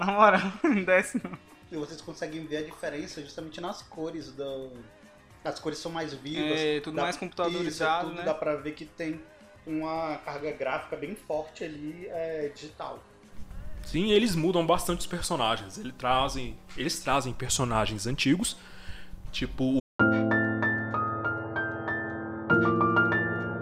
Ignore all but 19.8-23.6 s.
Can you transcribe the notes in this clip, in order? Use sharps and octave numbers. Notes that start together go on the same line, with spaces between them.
A2 A3 C4 F6
A6
A6
D#6
F6
G6
A6
A2 F3 A#3 F6
D6
D6
F6
A6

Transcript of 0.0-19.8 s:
na moral. Não desce não. E vocês conseguem ver a diferença justamente nas cores do. As cores são mais vivas. É, tudo mais computadorizado, isso, tudo né? Dá pra ver que tem uma carga gráfica bem forte ali, é, digital. Sim, eles mudam bastante os personagens. Eles trazem, eles trazem personagens antigos, tipo